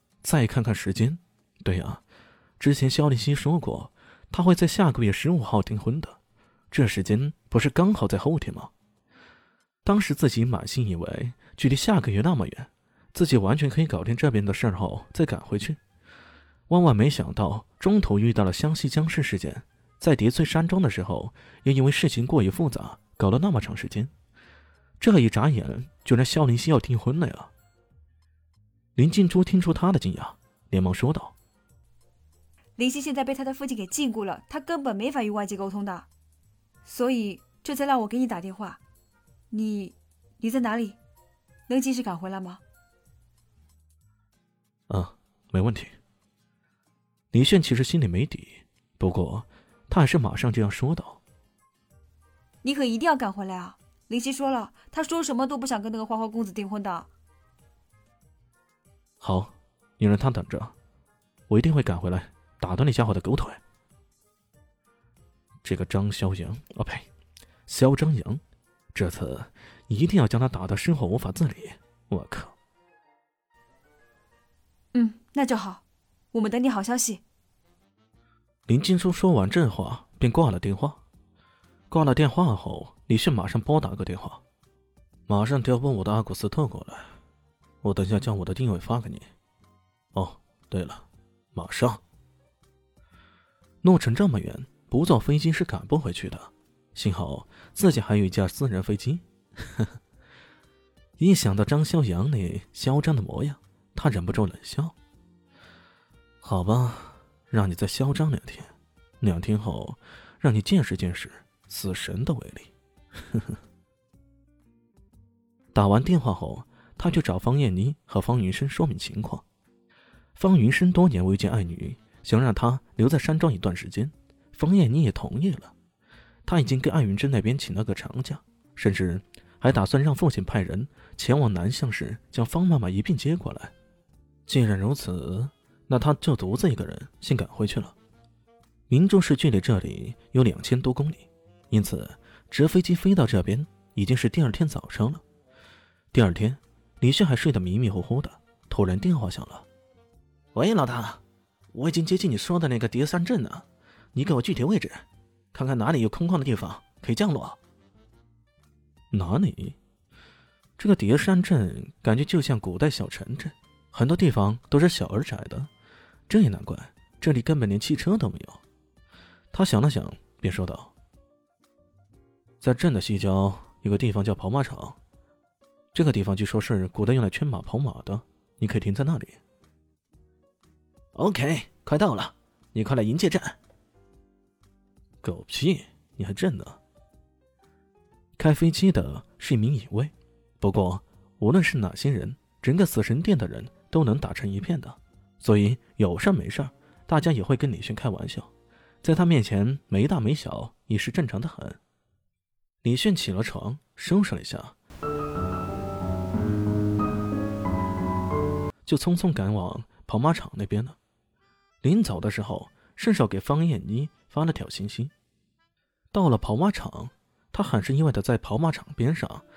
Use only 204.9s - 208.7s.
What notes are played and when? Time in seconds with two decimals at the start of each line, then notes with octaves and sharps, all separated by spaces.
205.02 D3 E6
205.19 D#6
205.35 F#2 E6
205.52 E6
205.68 G3
206.01 F#2
206.34 G#2
206.67 G#2
206.99 G#2 D#6
207.32 C#4
207.65 F#2 B5
207.97 F#2 B5
208.31 D3 C6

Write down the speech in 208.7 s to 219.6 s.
就匆匆赶往跑马场那边了。临走的时候，顺手给方艳妮发了条信息。到了跑马场。他很是意外的在跑马场边上